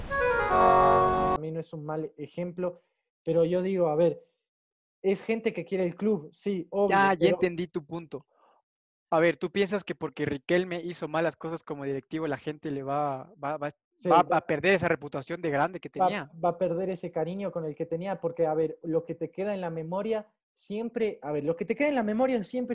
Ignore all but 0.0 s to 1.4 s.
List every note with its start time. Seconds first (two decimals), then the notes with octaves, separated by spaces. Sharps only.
0.10 C#5
0.20 B4
0.30 A#4
0.39 G#4
0.49 F#2 C#3 F#3 A#3 F#4
1.09 D#2 C#3 F#3